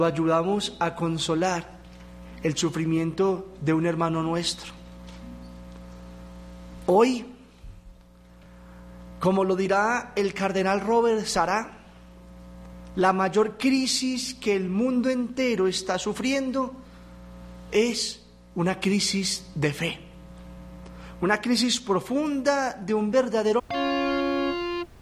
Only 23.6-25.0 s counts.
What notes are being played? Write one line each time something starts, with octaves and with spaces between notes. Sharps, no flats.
C#4 F4 C#5 F5